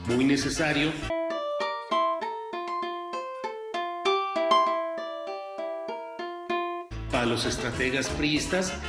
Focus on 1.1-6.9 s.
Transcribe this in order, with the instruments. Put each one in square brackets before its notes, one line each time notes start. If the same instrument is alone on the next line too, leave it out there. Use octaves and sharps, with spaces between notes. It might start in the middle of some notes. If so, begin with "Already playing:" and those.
Already playing: [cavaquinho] E4
D5
A#4 D6
E4 C6
A4 A#5
F4
C6
F4
C5
A4
F4
G4 D6
E4
C6
E4
D5
G4
E4
A#4
F4
F4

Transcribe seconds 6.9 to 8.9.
para los estrategas priistas